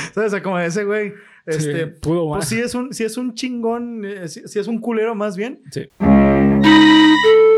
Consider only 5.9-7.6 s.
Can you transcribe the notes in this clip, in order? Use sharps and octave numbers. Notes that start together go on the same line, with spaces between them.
C#2
D#4 B5 A#6
A4